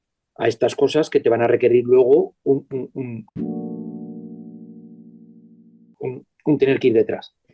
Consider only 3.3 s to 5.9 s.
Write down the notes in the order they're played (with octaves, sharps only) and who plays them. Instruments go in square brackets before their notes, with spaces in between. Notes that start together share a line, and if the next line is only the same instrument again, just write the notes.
[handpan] F3 A3 A#3 D4 F#4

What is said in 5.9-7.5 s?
tener que ir detrás.